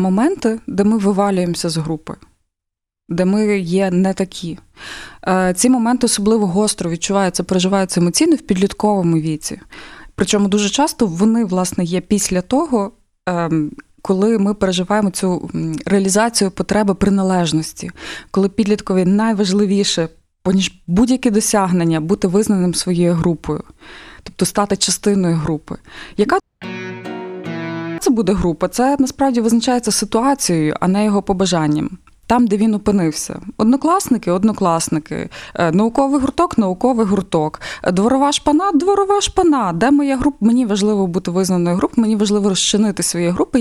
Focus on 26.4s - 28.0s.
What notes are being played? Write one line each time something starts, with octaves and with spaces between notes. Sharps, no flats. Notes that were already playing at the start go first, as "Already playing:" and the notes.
A#2 F#3
F#3 A#3 D#4
A#2 E3